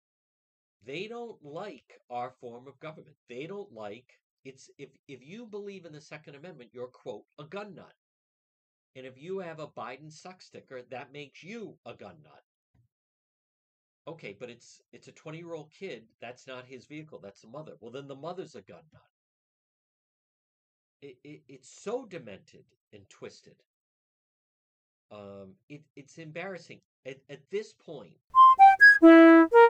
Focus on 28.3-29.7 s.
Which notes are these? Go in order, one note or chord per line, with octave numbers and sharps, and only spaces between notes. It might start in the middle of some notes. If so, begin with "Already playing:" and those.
C6
G5
G#6
E4
A#4